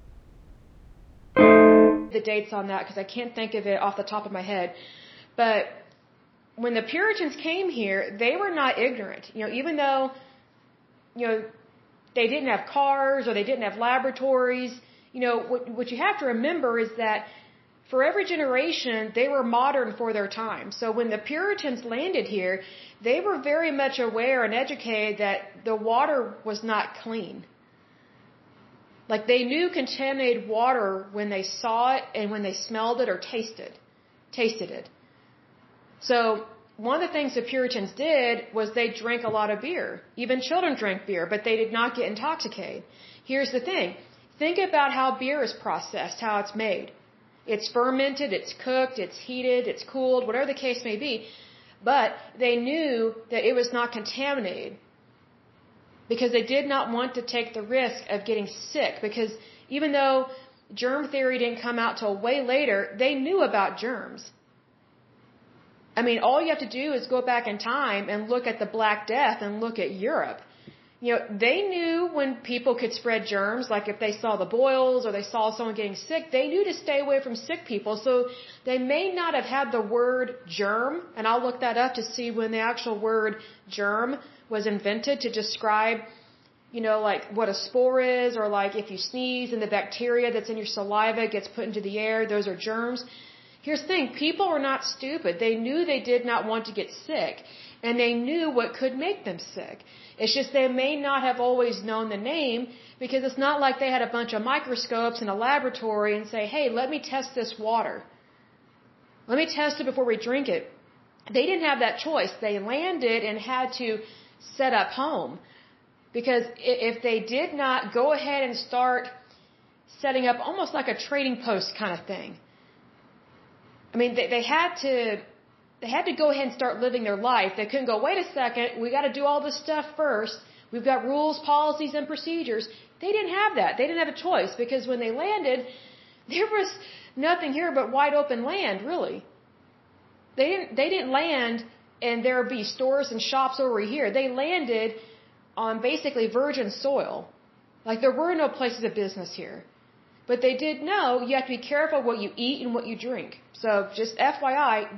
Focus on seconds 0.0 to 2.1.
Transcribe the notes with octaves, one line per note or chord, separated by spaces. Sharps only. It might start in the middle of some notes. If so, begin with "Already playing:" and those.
A3 D#4 C5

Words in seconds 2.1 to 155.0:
the dates on that because I can't think of it off the top of my head. But when the Puritans came here, they were not ignorant. You know, even though, you know, they didn't have cars or they didn't have laboratories, you know, what, what you have to remember is that for every generation, they were modern for their time. So when the Puritans landed here, they were very much aware and educated that the water was not clean. Like they knew contaminated water when they saw it and when they smelled it or tasted, tasted it. So one of the things the Puritans did was they drank a lot of beer. Even children drank beer, but they did not get intoxicated. Here's the thing. Think about how beer is processed, how it's made. It's fermented, it's cooked, it's heated, it's cooled, whatever the case may be. But they knew that it was not contaminated because they did not want to take the risk of getting sick because even though germ theory didn't come out till way later, they knew about germs. I mean, all you have to do is go back in time and look at the Black Death and look at Europe. You know, they knew when people could spread germs, like if they saw the boils or they saw someone getting sick, they knew to stay away from sick people. So they may not have had the word germ, and I'll look that up to see when the actual word germ was invented to describe, you know, like what a spore is, or like if you sneeze and the bacteria that's in your saliva gets put into the air, those are germs. Here's the thing, people were not stupid. They knew they did not want to get sick, and they knew what could make them sick. It's just they may not have always known the name because it's not like they had a bunch of microscopes in a laboratory and say, hey, let me test this water. Let me test it before we drink it. They didn't have that choice. They landed and had to set up home. Because if they did not go ahead and start setting up almost like a trading post kind of thing. I mean, they, they had to, they had to go ahead and start living their life. They couldn't go, wait a second, we gotta do all this stuff first. We've got rules, policies, and procedures. They didn't have that. They didn't have a choice because when they landed, there was nothing here but wide open land, really. They didn't, they didn't land and there would be stores and shops over here. They landed on basically virgin soil. Like there were no places of business here. But they did know you have to be careful what you eat and what you drink. So just FYI,